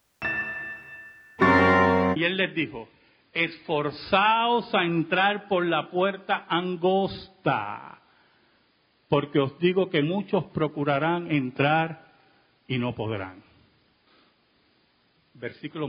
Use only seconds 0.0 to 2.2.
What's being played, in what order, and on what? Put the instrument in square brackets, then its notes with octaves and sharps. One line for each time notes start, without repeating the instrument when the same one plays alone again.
[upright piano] A6 E7
[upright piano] F#2 C#6 A6 [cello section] C4 A#4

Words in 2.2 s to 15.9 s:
Y él les dijo, esforzaos a entrar por la puerta angosta, porque os digo que muchos procurarán entrar y no podrán. Versículo